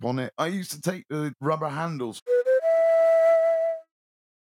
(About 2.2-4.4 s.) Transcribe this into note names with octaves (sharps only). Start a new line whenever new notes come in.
B4
C5
E5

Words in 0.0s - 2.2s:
on it. I used to take the rubber handles